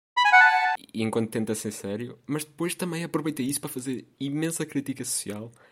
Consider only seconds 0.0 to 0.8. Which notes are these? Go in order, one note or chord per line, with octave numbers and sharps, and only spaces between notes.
B5
G#5
F#5
A5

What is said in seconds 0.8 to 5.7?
e enquanto tenta ser sério, mas depois também aproveita isso para fazer imensa crítica social